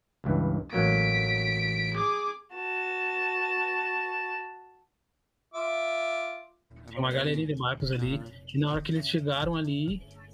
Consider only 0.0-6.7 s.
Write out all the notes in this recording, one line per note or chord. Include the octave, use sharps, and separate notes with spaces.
C#2 G2 E3
A1 F#3 A#3 B6 D7
G#4 D6
F#4 A5
F4 E5 D6